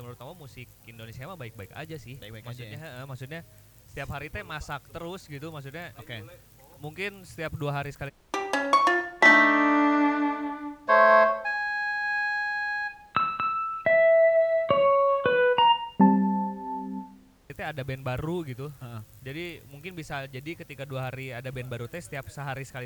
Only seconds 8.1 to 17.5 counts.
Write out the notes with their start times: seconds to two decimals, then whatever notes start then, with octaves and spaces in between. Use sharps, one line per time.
8.34 G4
8.53 C#4
8.73 C#6
8.87 F4
9.22 A3 D4 D#4 B6
10.88 A3 C5 C#5
11.45 G#5
13.16 E6
13.40 E6
13.86 E5
14.70 C#5
15.26 B4
15.58 A#5
16.00 G3 C4 A5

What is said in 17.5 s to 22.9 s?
teh ada band baru gitu Heeh. jadi mungkin bisa jadi ketika dua hari ada band baru teh setiap sehari sekali